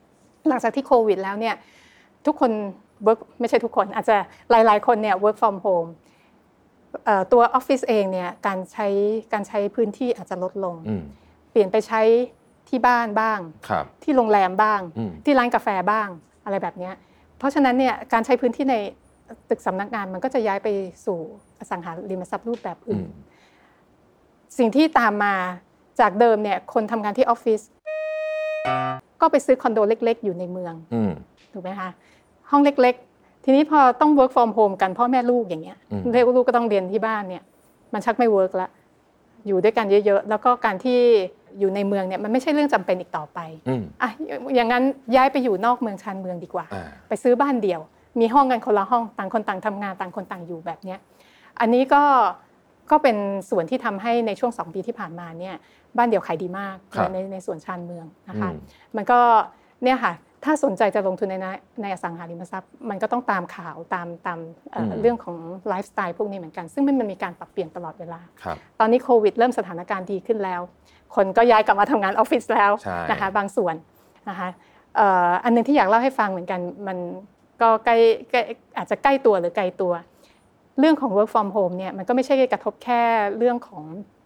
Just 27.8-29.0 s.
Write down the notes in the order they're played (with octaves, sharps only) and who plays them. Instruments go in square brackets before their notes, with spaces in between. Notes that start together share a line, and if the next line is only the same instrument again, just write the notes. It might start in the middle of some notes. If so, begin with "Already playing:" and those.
[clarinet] D#5
[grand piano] C3 E5 F#5